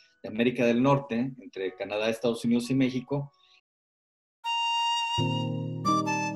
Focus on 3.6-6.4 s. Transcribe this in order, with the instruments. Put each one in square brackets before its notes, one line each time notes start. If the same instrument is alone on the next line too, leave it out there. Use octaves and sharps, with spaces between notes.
[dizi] A#5
[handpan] A#2 D#3 C4
[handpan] G3 D#4 [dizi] D6
[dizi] A5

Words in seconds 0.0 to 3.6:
de América del Norte, entre Canadá, Estados Unidos y México,